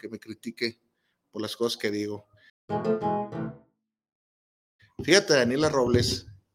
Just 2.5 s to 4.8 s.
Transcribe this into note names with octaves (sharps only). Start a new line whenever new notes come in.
E2 B2 G#3
F3 A3
E2 B2 G#3
D2 C3 E3